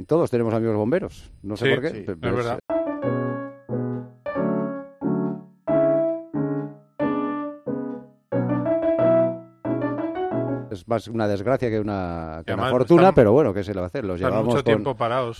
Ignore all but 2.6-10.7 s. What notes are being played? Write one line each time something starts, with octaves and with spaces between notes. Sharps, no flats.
E4 E5
D4 D5
B2 G#3 B3 C#4 C#5
B2 G#3 B3
D5
D3 F#3 A3 C#4 C#5
D3 F#3 A3 C#4
D3 G#3 C#4 E4 E5
D3 G#3 C#4
C#3 G#3 B3 D4 D5
C#3 G#3 B3
B2 F#3 B3 C#4 C#5
D4 D5
E4 E5
E4 E5
B2 F#3 B3 E4 E5
B2 G#3 C#4 E4 E5
D4 D5
E4 E5
F#4 F#5
B2 G#3 C#4 E4 E5
C#4 C#5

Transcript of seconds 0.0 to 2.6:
todos tenemos amigos bomberos. No sé Sí, por qué. sí, pero